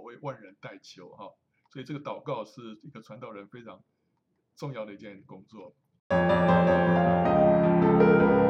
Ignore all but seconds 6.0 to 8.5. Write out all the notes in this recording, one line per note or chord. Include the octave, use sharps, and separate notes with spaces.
F2 C#5
F2 D5
F2 C5
F2 C#5
F2
F5
F2
C#2 D#5
F3
F3
C#2 A4
C#2 A#4
C#2 B4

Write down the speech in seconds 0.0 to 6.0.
为万人代求哈。所以这个祷告是一个传道人非常重要的一件工作，